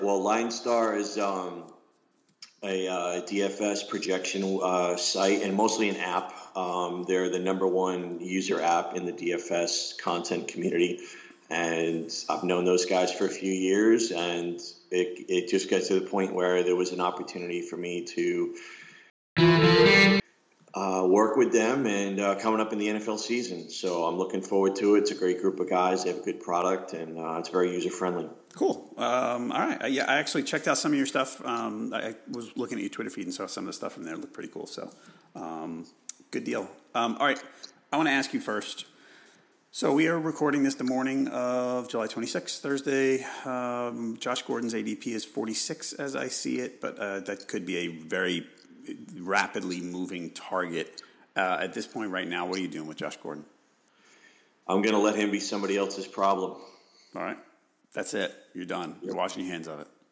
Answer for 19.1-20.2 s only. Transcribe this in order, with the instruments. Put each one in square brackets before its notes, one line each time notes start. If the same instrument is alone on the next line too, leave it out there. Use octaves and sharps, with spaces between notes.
[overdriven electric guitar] E3 [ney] F4
[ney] A4
[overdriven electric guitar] F3
[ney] A#4
[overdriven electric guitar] G3 [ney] A#4
[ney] A4
A4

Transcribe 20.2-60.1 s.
uh, work with them and uh, coming up in the NFL season. So I'm looking forward to it. It's a great group of guys. They have a good product, and uh, it's very user friendly. Cool. Um, all right. yeah, I actually checked out some of your stuff. Um, I was looking at your Twitter feed and saw some of the stuff from there. It looked pretty cool. So, um, good deal. Um, all right. I want to ask you first. So we are recording this the morning of July 26th, Thursday. Um, Josh Gordon's ADP is 46 as I see it, but uh, that could be a very rapidly moving target. Uh, at this point right now, what are you doing with Josh Gordon? I'm going to let him be somebody else's problem. All right. That's it. You're done. Yep. You're washing your hands of it.